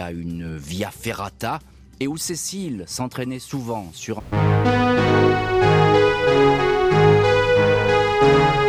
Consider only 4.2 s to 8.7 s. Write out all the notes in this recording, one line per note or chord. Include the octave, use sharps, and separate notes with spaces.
G#2 D#3
B3
G#2 D#3 F#4
G#2 D#3 G#4
B4
F#2 C#3 G#4
F#4
G#2 D#3 G#4
B4
G#2 D#3
G#4
D#2 C#3 G#4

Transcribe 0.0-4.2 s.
a une via ferrata et où Cécile s'entraînait souvent sur